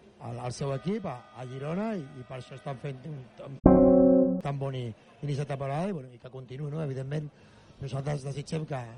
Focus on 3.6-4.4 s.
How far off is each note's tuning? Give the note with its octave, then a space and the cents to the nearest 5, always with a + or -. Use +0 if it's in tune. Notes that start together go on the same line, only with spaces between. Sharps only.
F#3 +0 C4 +0